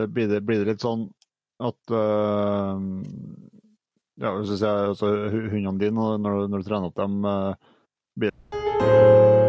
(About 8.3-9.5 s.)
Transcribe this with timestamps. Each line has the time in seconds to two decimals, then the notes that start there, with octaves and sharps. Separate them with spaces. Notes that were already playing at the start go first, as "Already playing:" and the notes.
8.52 G#4
8.66 A4
8.80 A2 F#3 G#4 C5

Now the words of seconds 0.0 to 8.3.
det, blir, det, blir det litt sånn at øh, ja, hvis jeg altså, Hundene dine, når, når du trener opp dem, øh, blir